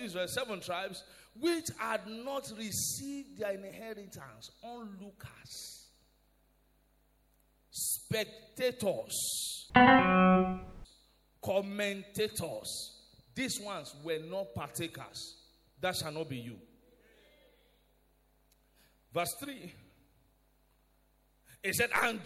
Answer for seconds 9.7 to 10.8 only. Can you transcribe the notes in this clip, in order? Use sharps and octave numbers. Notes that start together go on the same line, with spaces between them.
B3
C4
F#3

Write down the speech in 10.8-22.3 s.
commentators. These ones were not partakers. That shall not be you. Verse 3 He said, And